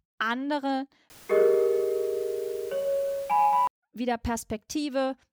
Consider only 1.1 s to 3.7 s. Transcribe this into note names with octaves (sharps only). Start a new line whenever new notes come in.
G4 G#4 A#4 D#5
C#5
G#5 B5
B5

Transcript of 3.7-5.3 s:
wieder Perspektive,